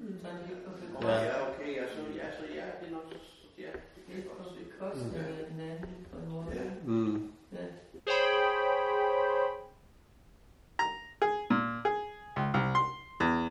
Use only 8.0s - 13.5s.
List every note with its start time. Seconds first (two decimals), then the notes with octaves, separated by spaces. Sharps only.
8.07 G#4 C5 C#5 G5 B5
10.79 A#5
11.22 G#4
11.50 A#2
11.85 G#4
12.36 C#2
12.54 C2
12.75 C6
13.20 E2